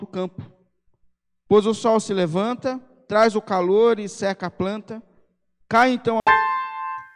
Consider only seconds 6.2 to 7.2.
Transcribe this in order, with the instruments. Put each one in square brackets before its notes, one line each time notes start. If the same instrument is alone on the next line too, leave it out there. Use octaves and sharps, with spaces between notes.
[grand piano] A5 C6 G6 A6 C7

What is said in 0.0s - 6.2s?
do campo. Pois o sol se levanta, traz o calor e seca a planta, cai então